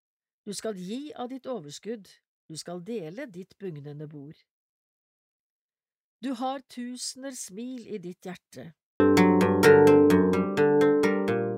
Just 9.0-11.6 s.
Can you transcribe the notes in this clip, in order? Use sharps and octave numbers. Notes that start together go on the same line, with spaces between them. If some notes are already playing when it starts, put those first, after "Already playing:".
Already playing: G2 C4 A4
F#3
G2
D3 A#4
C4
F#2
G3
D3
C4
G3 A#4
A#2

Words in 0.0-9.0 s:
Du skal gi av ditt overskudd, du skal dele ditt bugnende bord. Du har tusener smil i ditt hjerte,